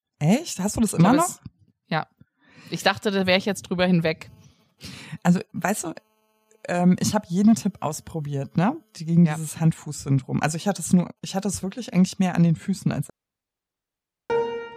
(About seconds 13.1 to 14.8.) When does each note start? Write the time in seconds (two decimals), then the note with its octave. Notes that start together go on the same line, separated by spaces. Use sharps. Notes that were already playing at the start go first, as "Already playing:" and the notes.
14.30 A#4